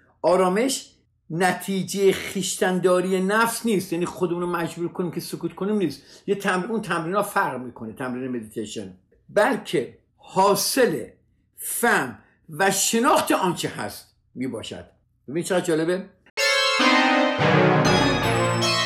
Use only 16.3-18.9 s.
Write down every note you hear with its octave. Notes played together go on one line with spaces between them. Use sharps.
A4 C5 C#5 C6 E6 F6
B3 C4 D4 D#4 C5 D#5
G#2 B2 D3 D#3 F#3 G#3
G1 F#2 B2 D4 G#5 D#6
A#2 F3 E7
D#5 E5 C6 C#6 E6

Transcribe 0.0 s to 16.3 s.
آرامش نتیجه خویشتنداری نفس نیست. یعنی خودمون رو مجبور کنیم که سکوت کنیم نیست. یه تمرین اون تمرین ها فرق می‌کنه تمرین مدیتیشن بلکه حاصل فهم و شناخت آنچه هست می‌باشد. ببین چقدر جالبه.